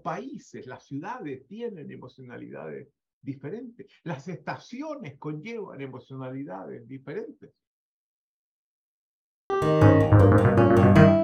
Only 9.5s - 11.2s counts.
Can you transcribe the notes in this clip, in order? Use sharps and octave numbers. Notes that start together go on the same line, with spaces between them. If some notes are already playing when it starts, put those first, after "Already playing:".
Already playing: G4
D#3
G#2 C#4
D#2
G#2
G2 A#3
G#2
G2
B2
A#2 C#4
A#2
G2
B2
D#3 E4